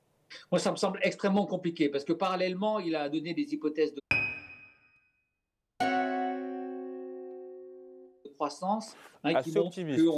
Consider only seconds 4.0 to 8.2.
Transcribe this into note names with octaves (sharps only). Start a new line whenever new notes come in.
D#7
C4 F#4 C#5 E5 F#5